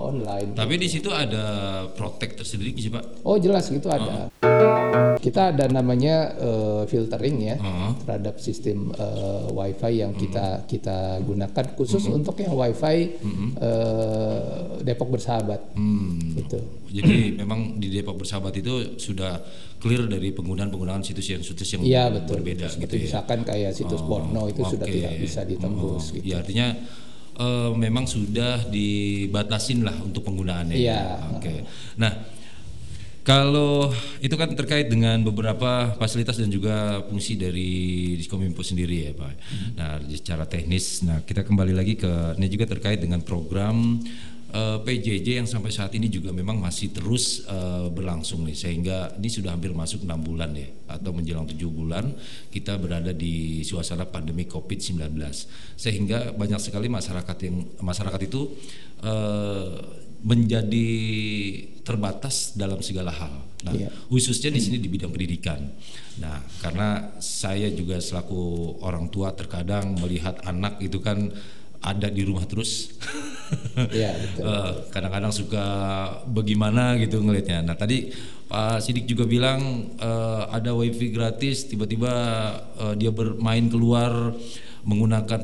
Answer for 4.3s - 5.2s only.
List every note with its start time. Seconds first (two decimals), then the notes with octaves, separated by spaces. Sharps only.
4.43 B2 A4
4.60 A3
4.76 F#3
4.93 B2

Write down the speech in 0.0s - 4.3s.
online Tapi di situ ada protek tersendiri sih Pak. Oh jelas gitu ada.